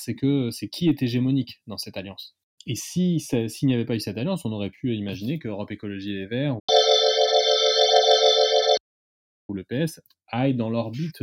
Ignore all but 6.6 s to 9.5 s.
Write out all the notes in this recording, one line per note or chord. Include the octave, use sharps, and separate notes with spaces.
A4 C5 D5 F5 F#5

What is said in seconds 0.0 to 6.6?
c'est que c'est qui est hégémonique dans cette alliance. Et si s'il n'y avait pas eu cette alliance, on aurait pu imaginer que Europe Écologie Les Verts